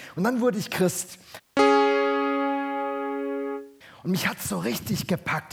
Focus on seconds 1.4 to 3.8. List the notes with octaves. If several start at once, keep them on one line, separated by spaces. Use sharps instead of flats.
C#4 G#4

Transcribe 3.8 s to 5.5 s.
Und mich hat es so richtig gepackt.